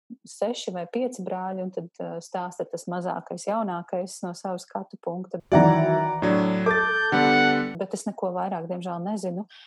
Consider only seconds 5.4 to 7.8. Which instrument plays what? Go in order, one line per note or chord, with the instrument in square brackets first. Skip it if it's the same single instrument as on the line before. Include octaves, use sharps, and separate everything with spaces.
[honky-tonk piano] D#3 E3 F#3 [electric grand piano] D5 F#5 A#5
[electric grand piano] A2 F#3 [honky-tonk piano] D4
[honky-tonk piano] A4 [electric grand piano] D6 A6 [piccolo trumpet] G6
[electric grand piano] D3 G3 B3 [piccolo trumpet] F#5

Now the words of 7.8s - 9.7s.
Bet es neko vairāk, diemžēl, nezinu.